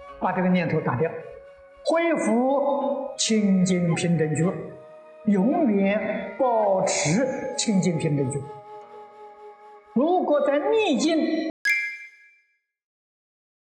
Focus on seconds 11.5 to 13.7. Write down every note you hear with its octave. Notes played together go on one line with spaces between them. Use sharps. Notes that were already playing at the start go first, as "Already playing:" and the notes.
G#6 C7 D7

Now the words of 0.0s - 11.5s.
把这个念头打掉，恢复清净平等觉，永远保持清净平等觉。如果在逆境